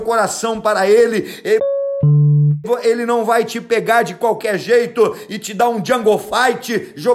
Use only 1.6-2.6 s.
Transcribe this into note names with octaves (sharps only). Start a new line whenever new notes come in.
C#5
D3